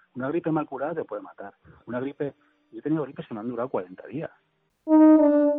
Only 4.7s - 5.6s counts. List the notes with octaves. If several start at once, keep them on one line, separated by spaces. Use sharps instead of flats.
D#4
D4